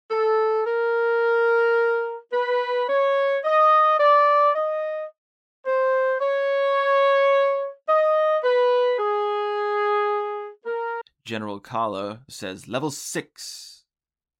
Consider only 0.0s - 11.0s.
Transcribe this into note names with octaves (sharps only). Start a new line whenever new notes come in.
A4
A#4
B4
C#5
D#5
D5
D#5
C5
C#5
D#5
B4
G#4
A#4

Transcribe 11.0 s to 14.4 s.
General Kala says level six.